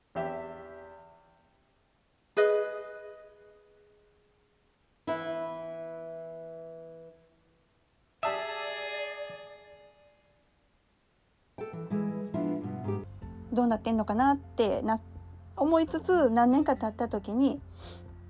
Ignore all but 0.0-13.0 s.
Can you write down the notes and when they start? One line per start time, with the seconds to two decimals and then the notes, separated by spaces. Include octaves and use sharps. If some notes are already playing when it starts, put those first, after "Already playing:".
0.15 E2 G4 E5
2.37 G#4 B4 D#5
5.07 E3 B3 E4
8.23 G4 G#4 D5 E5 A5 D#6
11.58 A4 G5
11.73 E3
11.90 E3 G#3 E4
12.34 F3 B3 D4 E4 F4
12.61 G2 B2
12.84 G#2 G4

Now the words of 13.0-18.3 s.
どうなってんのかなってな思いつつ何年か経った時に